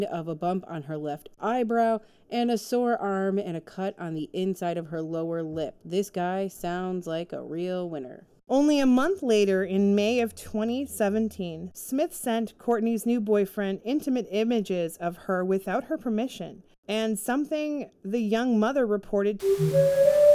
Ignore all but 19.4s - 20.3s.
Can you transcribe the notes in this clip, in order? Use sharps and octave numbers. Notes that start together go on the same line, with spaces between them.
G4
D#3
C#5
D5